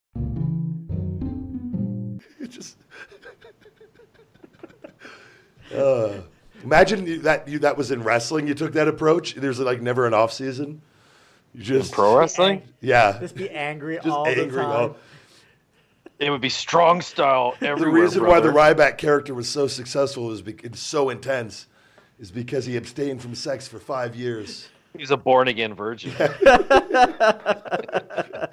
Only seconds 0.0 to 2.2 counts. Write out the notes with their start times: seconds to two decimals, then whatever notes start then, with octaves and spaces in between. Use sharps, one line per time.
0.16 D1 G1 C#2 A#2
0.36 C#3 E3
0.89 F#2 C3 D#3 F#3
1.21 D1 F2 C4 D4
1.54 B3
1.73 G2 A#2 F3 G3